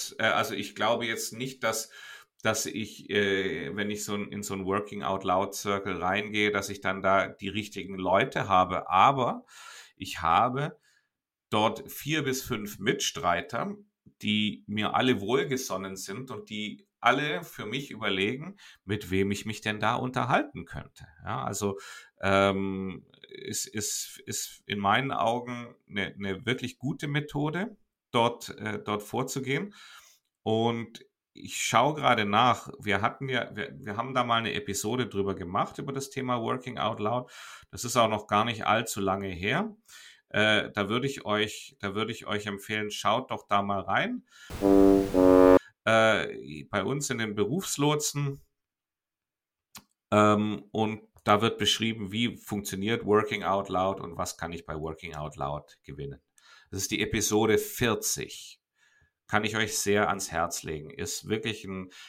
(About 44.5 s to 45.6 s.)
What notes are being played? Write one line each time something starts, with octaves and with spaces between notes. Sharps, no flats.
G2
F#2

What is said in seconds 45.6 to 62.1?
Äh, bei uns in den Berufslotsen. Ähm, und da wird beschrieben, wie funktioniert Working Out Loud und was kann ich bei Working Out Loud gewinnen. Das ist die Episode 40 kann ich euch sehr ans Herz legen. Ist wirklich ein,